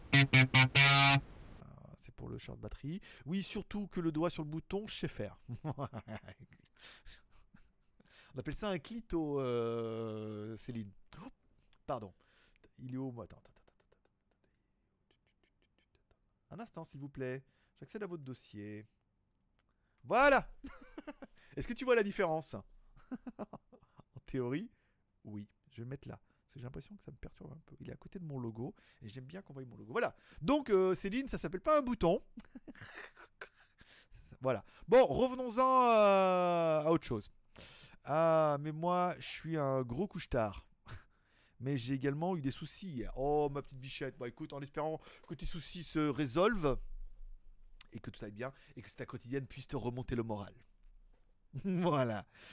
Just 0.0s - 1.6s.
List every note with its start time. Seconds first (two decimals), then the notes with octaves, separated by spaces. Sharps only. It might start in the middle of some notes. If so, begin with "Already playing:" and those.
0.14 C#3
0.34 C3
0.55 C3
0.76 C#3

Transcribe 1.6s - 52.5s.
c'est pour le char de batterie. Oui, surtout que le doigt sur le bouton, je sais faire. On appelle ça un clito, Céline. Oh, pardon. Il est où moi Attends, attends, attends, attends, attends. Un instant, s'il vous plaît. J'accède à votre dossier. Voilà Est-ce que tu vois la différence? En théorie, oui. Je vais le mettre là. Parce que j'ai l'impression que ça me perturbe un peu. Il est à côté de mon logo. Et j'aime bien qu'on voie mon logo. Voilà. Donc, euh, Céline, ça s'appelle pas un bouton. voilà. Bon, revenons-en euh, à autre chose. Ah, mais moi, je suis un gros couche-tard. Mais j'ai également eu des soucis. Oh, ma petite bichette. Bah écoute, en espérant que tes soucis se résolvent et que tout aille bien et que ta quotidienne puisse te remonter le moral. voilà.